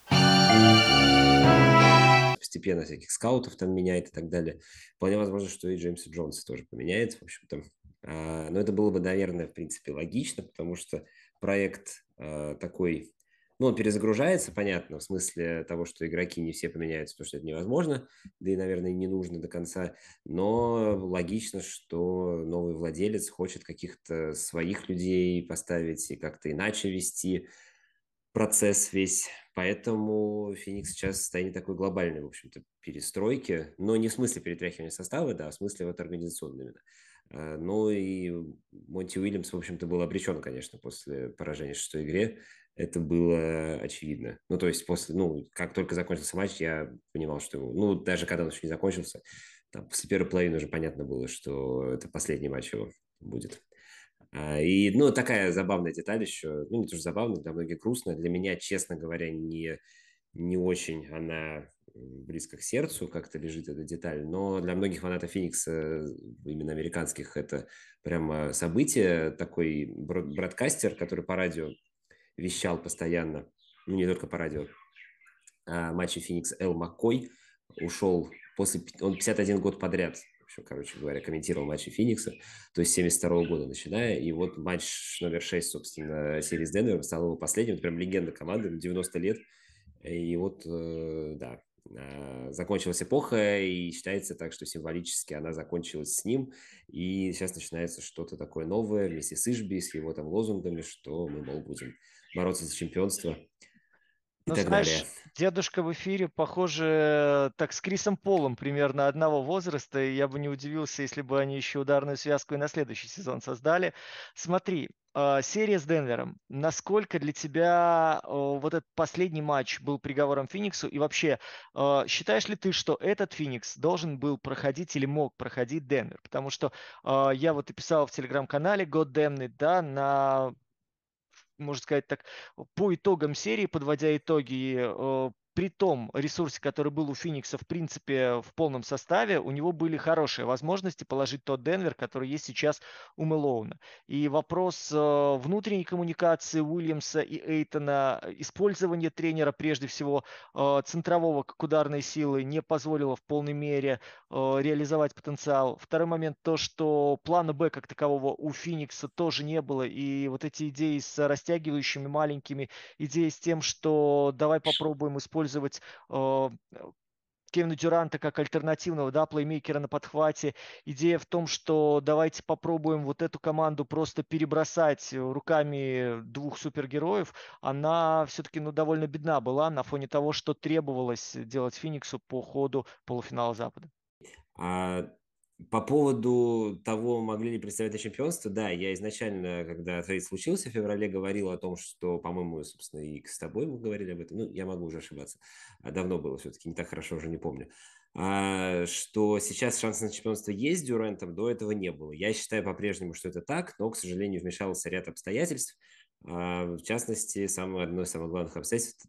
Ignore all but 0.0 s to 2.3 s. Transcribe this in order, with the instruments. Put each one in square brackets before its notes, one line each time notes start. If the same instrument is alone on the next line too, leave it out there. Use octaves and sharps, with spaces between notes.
[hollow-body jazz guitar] F#2 C#3 [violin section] D5 F6 F#6 [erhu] G5
[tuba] A2 [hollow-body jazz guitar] F5
[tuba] C#2 [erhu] F#5
[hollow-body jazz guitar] C3 [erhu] E4
[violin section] F#4 E5 G5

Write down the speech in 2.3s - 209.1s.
постепенно всяких скаутов там меняет и так далее. Вполне возможно, что и Джеймса Джонса тоже поменяет, в общем-то. А, но это было бы, наверное, в принципе, логично, потому что проект а, такой, ну, он перезагружается, понятно, в смысле того, что игроки не все поменяются, потому что это невозможно, да и, наверное, не нужно до конца, но логично, что новый владелец хочет каких-то своих людей поставить и как-то иначе вести процесс весь. Поэтому Феникс сейчас в состоянии такой глобальной, в общем-то, перестройки, но не в смысле перетряхивания состава, да, а в смысле вот организационного именно. А, ну и Монти Уильямс, в общем-то, был обречен, конечно, после поражения в шестой игре. Это было очевидно. Ну, то есть после, ну, как только закончился матч, я понимал, что, ну, даже когда он еще не закончился, там, после первой половины уже понятно было, что это последний матч его будет. А, и, ну, такая забавная деталь еще, ну, не тоже забавная, для многих грустная. Для меня, честно говоря, не, не очень она близко к сердцу как-то лежит эта деталь, но для многих фанатов Феникса, именно американских, это прямо событие. Такой бродкастер, который по радио вещал постоянно, ну не только по радио, а матче Феникс Эл Маккой ушел после... Он 51 год подряд еще, короче говоря, комментировал матчи Феникса, то есть 72 года начиная, и вот матч номер 6, собственно, серии с Денвером стал его последним, это прям легенда команды, 90 лет, и вот, э, да, Э, закончилась эпоха, и считается так, что символически она закончилась с ним, и сейчас начинается что-то такое новое вместе с Ишби, с его там лозунгами, что мы, мол, будем бороться за чемпионство и ну, так знаешь, далее. Дедушка в эфире, похоже, так с Крисом Полом примерно одного возраста, и я бы не удивился, если бы они еще ударную связку и на следующий сезон создали. Смотри, а, серия с Денвером. Насколько для тебя вот этот последний матч был приговором Фениксу? И вообще, а, считаешь ли ты, что этот Феникс должен был проходить или мог проходить Денвер? Потому что а, я вот и писал в телеграм-канале Goddammit, да, на можно сказать так, по итогам серии, подводя итоги, при том ресурсе, который был у Феникса, в принципе, в полном составе, у него были хорошие возможности положить тот Денвер, который есть сейчас у Мэлоуна. И вопрос э, внутренней коммуникации Уильямса и Эйтона, использование тренера, прежде всего, э, центрового как ударной силы, не позволило в полной мере э, реализовать потенциал. Второй момент то, что плана Б как такового у Феникса тоже не было. И вот эти идеи с растягивающими маленькими, идеи с тем, что давай попробуем использовать использовать э, Кевина Дюранта как альтернативного да, плеймейкера на подхвате. Идея в том, что давайте попробуем вот эту команду просто перебросать руками двух супергероев, она все-таки ну, довольно бедна была на фоне того, что требовалось делать Фениксу по ходу полуфинала Запада. А по поводу того, могли ли представить это чемпионство, да, я изначально, когда трейд случился в феврале, говорил о том, что, по-моему, собственно, и с тобой мы говорили об этом, ну, я могу уже ошибаться, а давно было все-таки, не так хорошо уже не помню, а, что сейчас шансы на чемпионство есть с Дюрантом, до этого не было. Я считаю по-прежнему, что это так, но, к сожалению, вмешался ряд обстоятельств, А, в частности, самое, одно из самых главных обстоятельств– это